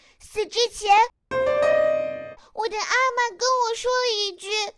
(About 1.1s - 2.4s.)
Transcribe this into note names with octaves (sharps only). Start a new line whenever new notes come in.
C5
D5
D#5